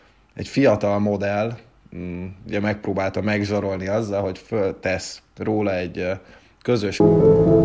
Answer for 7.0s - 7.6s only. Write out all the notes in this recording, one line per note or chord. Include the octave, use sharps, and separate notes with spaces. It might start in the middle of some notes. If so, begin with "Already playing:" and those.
Already playing: G#2 E3 F#4 G#4
G#1 A4
E3 A4